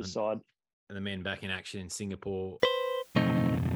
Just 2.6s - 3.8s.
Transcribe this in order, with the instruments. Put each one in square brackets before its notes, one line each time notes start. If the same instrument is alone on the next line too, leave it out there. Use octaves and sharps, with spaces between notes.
[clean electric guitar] B4 C5
[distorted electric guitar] B1 F2 [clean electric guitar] A3 C4 D#4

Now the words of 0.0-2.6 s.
and, side. And the men back in action in Singapore